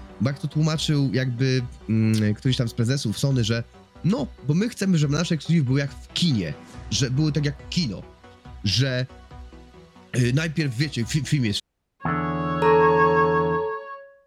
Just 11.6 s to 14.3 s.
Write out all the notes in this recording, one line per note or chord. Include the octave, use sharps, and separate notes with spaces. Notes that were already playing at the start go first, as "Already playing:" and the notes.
E2 D3 C#5
A4 A#5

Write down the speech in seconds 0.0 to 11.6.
bo jak to tłumaczył jakby mm, któryś tam z prezesów Sony, że no, bo my chcemy, żeby nasze ekskluzywy były jak w kinie, że były tak jak kino, że najpierw, wiecie, fi- film jest